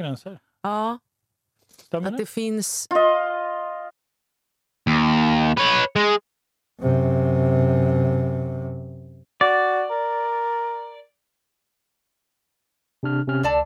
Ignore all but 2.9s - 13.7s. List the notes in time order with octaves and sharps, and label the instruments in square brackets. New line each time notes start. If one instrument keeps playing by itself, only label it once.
[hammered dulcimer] F4 D#5
[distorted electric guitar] D#2
B4 C#5
G#3
[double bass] F#2 C3
[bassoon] F#4 [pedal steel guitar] D5
[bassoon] A#4
[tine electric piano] C3 D4 F6
C3 C#4 F6
[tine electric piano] C#2 [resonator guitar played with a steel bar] D3 D5 A5